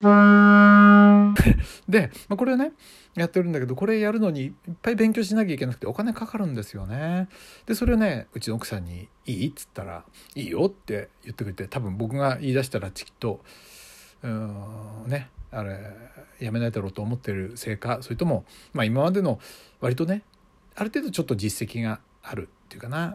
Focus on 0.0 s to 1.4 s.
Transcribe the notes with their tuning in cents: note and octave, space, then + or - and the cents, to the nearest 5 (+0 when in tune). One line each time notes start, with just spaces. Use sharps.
G#3 -25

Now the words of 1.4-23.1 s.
で、まあ、これをねやってるんだけどこれやるのにいっぱい勉強しなきゃいけなくてお金かかるんですよね。でそれをねうちの奥さんに「いい?」っつったら「いいよ」って言ってくれて多分僕が言い出したらきっとねあれやめないだろうと思ってるせいかそれとも、まあ、今までの割とねある程度ちょっと実績があるっていうかな。